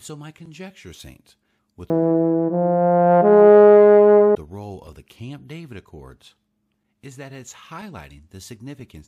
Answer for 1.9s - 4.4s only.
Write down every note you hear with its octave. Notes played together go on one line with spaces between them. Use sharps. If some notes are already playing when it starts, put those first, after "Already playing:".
Already playing: E3
F3
G#3